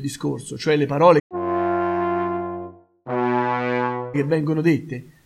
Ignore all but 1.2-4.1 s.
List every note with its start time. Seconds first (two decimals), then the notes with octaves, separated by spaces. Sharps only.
1.33 F#2 F4
3.08 B2